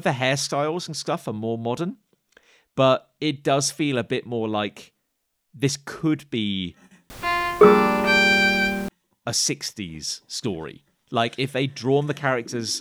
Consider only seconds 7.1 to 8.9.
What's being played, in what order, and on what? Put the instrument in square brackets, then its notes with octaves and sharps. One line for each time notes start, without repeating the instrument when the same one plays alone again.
[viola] F4
[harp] G3 A#3 F4 [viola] D4 [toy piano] G#4 E6
[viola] G5